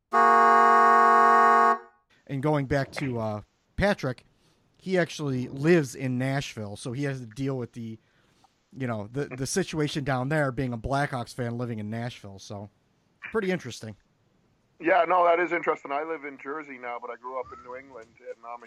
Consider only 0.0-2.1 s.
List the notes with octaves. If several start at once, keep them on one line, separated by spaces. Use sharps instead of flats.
A#3 F#4 G#4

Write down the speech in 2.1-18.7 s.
and going back to uh, Patrick, he actually lives in Nashville, so he has to deal with the you know the the situation down there being a Blackhawks fan living in Nashville. So pretty interesting. Yeah, no, that is interesting. I live in Jersey now, but I grew up in New England, and I'm a